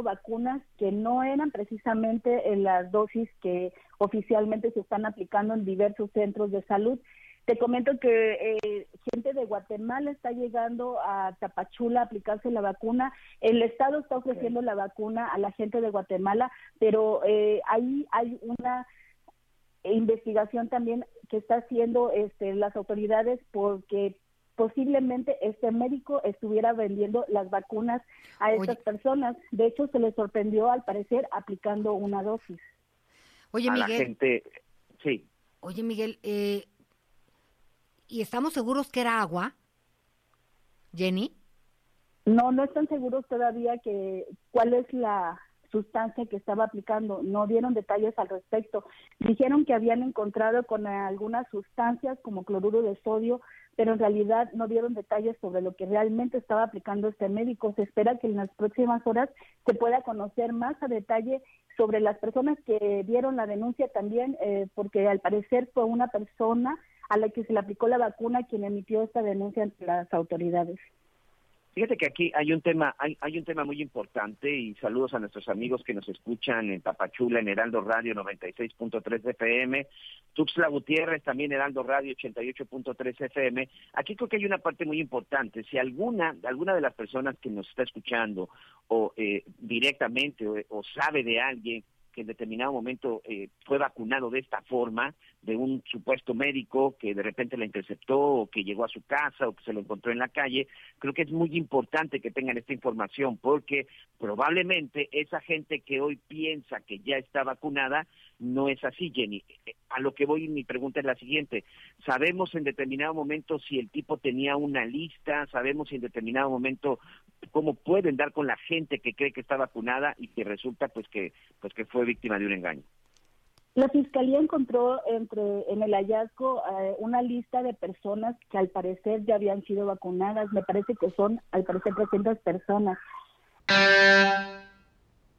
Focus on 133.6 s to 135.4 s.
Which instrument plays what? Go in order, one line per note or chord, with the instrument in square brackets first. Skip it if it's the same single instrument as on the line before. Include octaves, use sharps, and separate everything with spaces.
[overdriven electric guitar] G3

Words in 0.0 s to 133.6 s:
vacunas que no eran precisamente en las dosis que oficialmente se están aplicando en diversos centros de salud. Te comento que eh, gente de Guatemala está llegando a Tapachula a aplicarse la vacuna. El Estado está ofreciendo la vacuna a la gente de Guatemala, pero eh, ahí hay una investigación también que está haciendo este, las autoridades porque posiblemente este médico estuviera vendiendo las vacunas a estas personas. De hecho, se le sorprendió al parecer aplicando una dosis. Oye, a la Miguel. gente, sí. Oye, Miguel, eh, ¿y estamos seguros que era agua? Jenny. No, no están seguros todavía que cuál es la sustancia que estaba aplicando. No dieron detalles al respecto. Dijeron que habían encontrado con algunas sustancias como cloruro de sodio, pero en realidad no dieron detalles sobre lo que realmente estaba aplicando este médico. Se espera que en las próximas horas se pueda conocer más a detalle sobre las personas que dieron la denuncia también, eh, porque al parecer fue una persona a la que se le aplicó la vacuna quien emitió esta denuncia ante las autoridades. Fíjate que aquí hay un tema, hay, hay un tema muy importante y saludos a nuestros amigos que nos escuchan en Tapachula, en Heraldo Radio 96.3 FM, Tuxtla Gutiérrez, también Heraldo Radio 88.3 FM. Aquí creo que hay una parte muy importante. Si alguna, alguna de las personas que nos está escuchando o eh, directamente o, o sabe de alguien que en determinado momento eh, fue vacunado de esta forma, de un supuesto médico que de repente la interceptó o que llegó a su casa o que se lo encontró en la calle, creo que es muy importante que tengan esta información porque probablemente esa gente que hoy piensa que ya está vacunada no es así, Jenny. A lo que voy, mi pregunta es la siguiente. ¿Sabemos en determinado momento si el tipo tenía una lista? ¿Sabemos si en determinado momento cómo pueden dar con la gente que cree que está vacunada y que resulta pues que pues que fue víctima de un engaño? La fiscalía encontró entre en el hallazgo eh, una lista de personas que al parecer ya habían sido vacunadas. Me parece que son al parecer 300 personas.